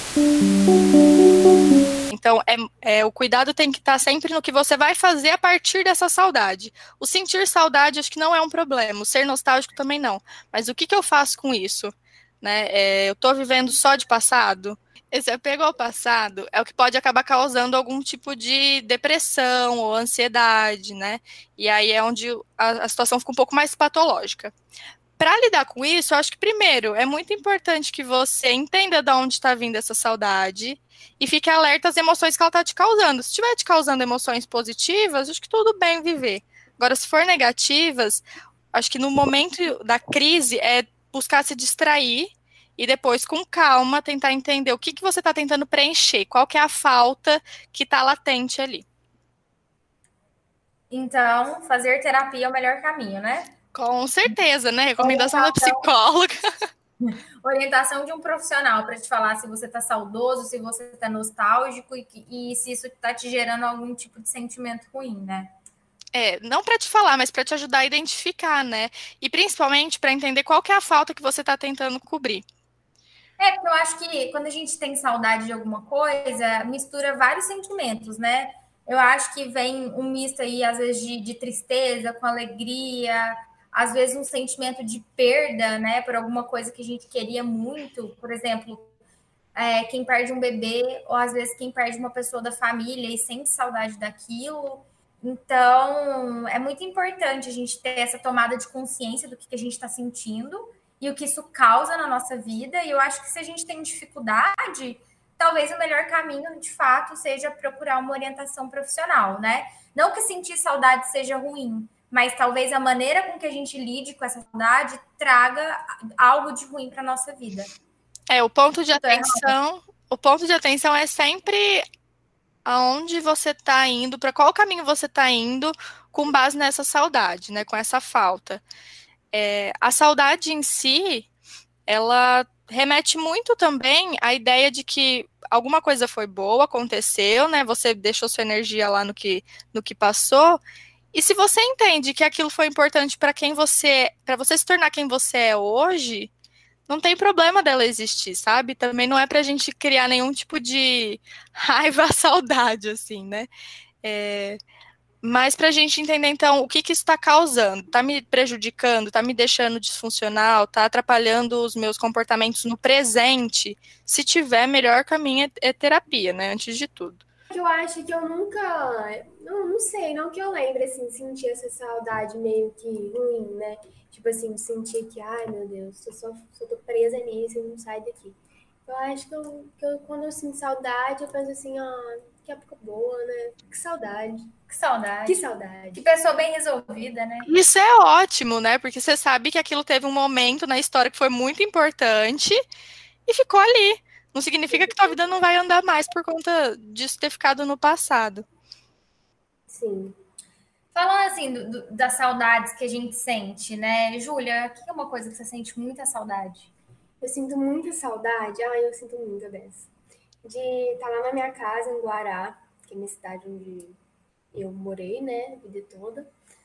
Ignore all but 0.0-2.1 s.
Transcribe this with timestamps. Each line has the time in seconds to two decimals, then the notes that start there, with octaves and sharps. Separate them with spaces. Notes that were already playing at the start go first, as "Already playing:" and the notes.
0.16 D4
0.41 G3
0.68 F#4
0.94 D4
1.19 F#4
1.45 F#4
1.71 C#4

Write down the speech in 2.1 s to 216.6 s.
Então, é, é, o cuidado tem que estar sempre no que você vai fazer a partir dessa saudade. O sentir saudade acho que não é um problema, o ser nostálgico também não. Mas o que, que eu faço com isso? né? É, eu estou vivendo só de passado. Esse apego ao passado é o que pode acabar causando algum tipo de depressão ou ansiedade, né? E aí é onde a, a situação fica um pouco mais patológica. Para lidar com isso, eu acho que primeiro é muito importante que você entenda de onde está vindo essa saudade e fique alerta às emoções que ela está te causando. Se estiver te causando emoções positivas, acho que tudo bem viver. Agora, se for negativas, acho que no momento da crise é buscar se distrair e depois, com calma, tentar entender o que, que você está tentando preencher, qual que é a falta que está latente ali. Então, fazer terapia é o melhor caminho, né? Com certeza, né? Recomendação da psicóloga. Orientação de um profissional para te falar se você está saudoso, se você está nostálgico e, e se isso está te gerando algum tipo de sentimento ruim, né? É, não para te falar, mas para te ajudar a identificar, né? E principalmente para entender qual que é a falta que você está tentando cobrir. É, porque eu acho que quando a gente tem saudade de alguma coisa, mistura vários sentimentos, né? Eu acho que vem um misto aí, às vezes, de, de tristeza com alegria, às vezes um sentimento de perda, né, por alguma coisa que a gente queria muito, por exemplo, é, quem perde um bebê, ou às vezes quem perde uma pessoa da família e sente saudade daquilo. Então, é muito importante a gente ter essa tomada de consciência do que, que a gente está sentindo e o que isso causa na nossa vida. E eu acho que se a gente tem dificuldade, talvez o melhor caminho, de fato, seja procurar uma orientação profissional, né? Não que sentir saudade seja ruim, mas talvez a maneira com que a gente lide com essa saudade traga algo de ruim para nossa vida. É, o ponto de atenção, o ponto de atenção é sempre aonde você está indo, para qual caminho você está indo com base nessa saudade, né, com essa falta. É, a saudade em si, ela remete muito também à ideia de que alguma coisa foi boa, aconteceu, né? Você deixou sua energia lá no que, no que passou, e se você entende que aquilo foi importante para quem você, para você se tornar quem você é hoje, não tem problema dela existir, sabe? Também não é para a gente criar nenhum tipo de raiva, saudade, assim, né? É, mas para a gente entender, então, o que, que está causando? Está me prejudicando? Está me deixando disfuncional? Está atrapalhando os meus comportamentos no presente? Se tiver, melhor caminho é, terapia, né? Antes de tudo eu acho que eu nunca. Não, não sei, não que eu lembre, assim, sentir essa saudade meio que ruim, né? Tipo assim, sentir que, ai meu Deus, eu só, só tô presa nisso e não saio daqui. Eu acho que, eu, que eu, quando eu sinto saudade, eu penso assim, ah, que época boa, né? Que saudade. Que saudade. Que saudade. Que pessoa bem resolvida, né? Isso é ótimo, né? Porque você sabe que aquilo teve um momento na história que foi muito importante e ficou ali. Não significa que tua vida não vai andar mais por conta disso ter ficado no passado. Sim. Falando assim do, do, das saudades que a gente sente, né? Júlia, o que é uma coisa que você sente muita saudade? Eu sinto muita saudade, ah, eu sinto muita dessa. De estar lá na minha casa, em Guará, que é minha cidade onde eu morei, né, a vida toda.